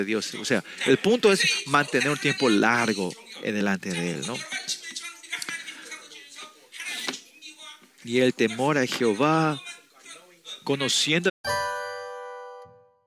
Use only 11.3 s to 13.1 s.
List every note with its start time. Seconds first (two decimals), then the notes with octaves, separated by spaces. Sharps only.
11.45 B4 D5 G5